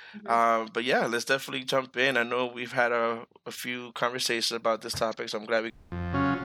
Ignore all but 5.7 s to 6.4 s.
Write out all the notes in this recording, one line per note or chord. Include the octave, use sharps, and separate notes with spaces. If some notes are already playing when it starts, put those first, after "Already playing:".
F2
C#3 F#3 C#4 F4